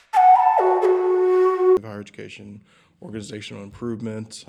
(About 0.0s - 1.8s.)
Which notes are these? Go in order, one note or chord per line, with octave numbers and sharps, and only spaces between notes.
A5
F#5
B5
A5
F#4
A4
F#4